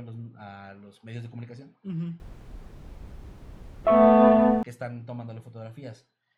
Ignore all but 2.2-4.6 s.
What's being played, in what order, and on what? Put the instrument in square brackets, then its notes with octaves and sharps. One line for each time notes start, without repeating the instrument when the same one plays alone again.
[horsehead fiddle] A3 B3 [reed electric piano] E5 C#6